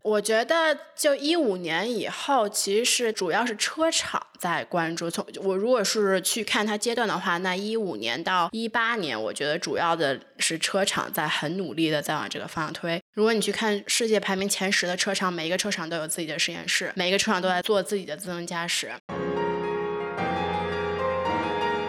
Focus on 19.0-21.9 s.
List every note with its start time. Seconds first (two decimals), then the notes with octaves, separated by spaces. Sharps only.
19.09 E2 C#3 F3 G#3 C#5 C#6
19.36 A#4 A#5
19.63 G#4 G#5
20.00 F5
20.17 F2 C3 E3 A#3 G4 G5
20.36 G#4 G#5
20.53 G#4 G#5
20.72 A#4 A#5
20.98 C5 C6
21.25 G#2 E3 A#3 A#4 A#5
21.43 G#4 G#5
21.61 A#4 A#5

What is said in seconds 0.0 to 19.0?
我觉得就一五年以后，其实是主要是车厂在关注。从我如果是去看它阶段的话，那一五年到一八年，我觉得主要的是车厂在很努力的在往这个方向推。如果你去看世界排名前十的车厂，每一个车厂都有自己的实验室，每一个车厂都在做自己的自动驾驶。